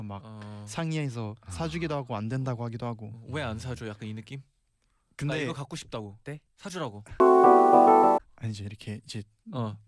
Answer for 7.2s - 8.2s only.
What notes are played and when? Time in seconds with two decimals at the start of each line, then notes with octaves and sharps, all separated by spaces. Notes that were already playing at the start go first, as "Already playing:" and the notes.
Already playing: A3 C4 F#4
7.43 G3 B3 E4 G4
7.72 G3 B3 E4
7.87 A4
8.03 G3 A4